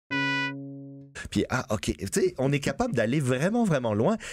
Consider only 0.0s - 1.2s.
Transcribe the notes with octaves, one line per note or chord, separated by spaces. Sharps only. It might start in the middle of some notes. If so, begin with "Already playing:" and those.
C#3 B4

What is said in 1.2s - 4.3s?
Puis ah ok, tu sais on est capable d'aller vraiment vraiment loin